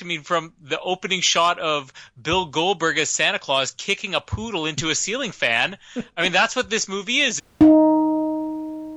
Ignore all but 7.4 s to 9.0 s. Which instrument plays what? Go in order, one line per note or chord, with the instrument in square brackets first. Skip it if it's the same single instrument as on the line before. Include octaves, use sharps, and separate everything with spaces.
[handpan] D#4